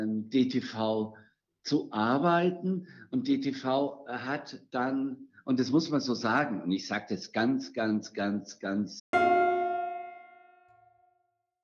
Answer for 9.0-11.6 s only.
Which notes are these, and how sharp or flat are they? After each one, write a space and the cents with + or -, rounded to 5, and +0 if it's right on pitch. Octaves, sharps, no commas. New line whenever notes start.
F#4 -40 F5 +0